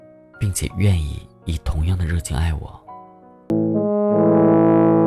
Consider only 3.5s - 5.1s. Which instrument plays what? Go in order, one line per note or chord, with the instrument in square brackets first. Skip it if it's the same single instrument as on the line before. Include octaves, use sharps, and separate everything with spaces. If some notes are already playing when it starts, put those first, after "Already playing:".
Already playing: [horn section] A2 E3
G#3
A2 E3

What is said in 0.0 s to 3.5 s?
并且愿意以同样的热情爱我，